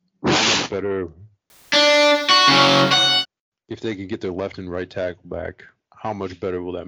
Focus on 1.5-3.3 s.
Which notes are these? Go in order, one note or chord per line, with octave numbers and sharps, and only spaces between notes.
D4
F#4
C#3 F#3
F#5